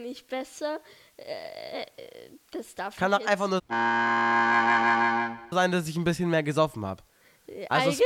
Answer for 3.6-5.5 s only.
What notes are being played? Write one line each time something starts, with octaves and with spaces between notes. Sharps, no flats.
A#2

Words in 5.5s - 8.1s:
sein, dass ich ein bisschen mehr gesoffen habe. Also Eigentlich,